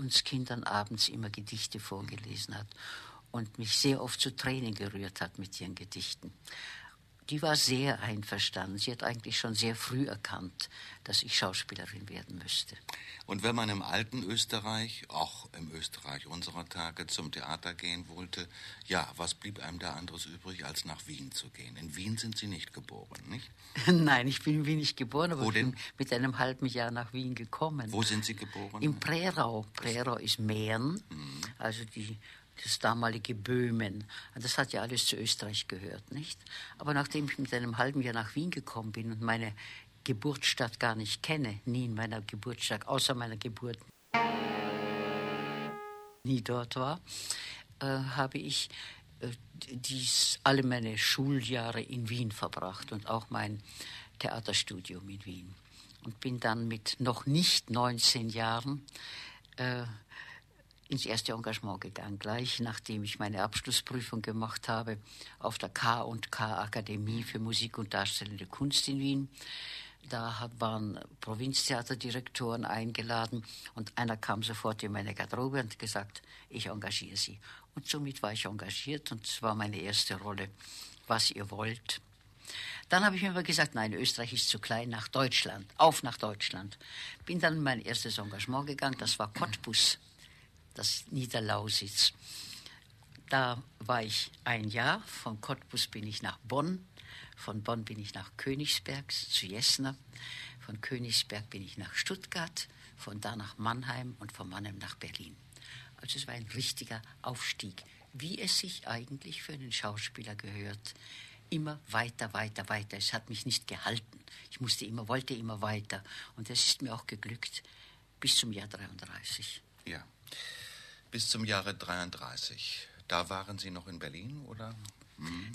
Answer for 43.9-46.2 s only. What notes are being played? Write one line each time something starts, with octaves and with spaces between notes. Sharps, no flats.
D2 G#2 A#3 G#4